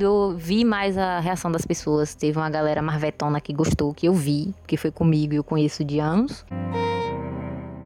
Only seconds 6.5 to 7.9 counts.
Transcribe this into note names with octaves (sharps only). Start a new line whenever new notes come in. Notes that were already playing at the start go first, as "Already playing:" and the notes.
Already playing: G2 F3 C4
A#4
E2 C3 G3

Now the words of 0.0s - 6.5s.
Eu vi mais a reação das pessoas. Teve uma galera marvetona que gostou, que eu vi, que foi comigo e eu conheço de anos.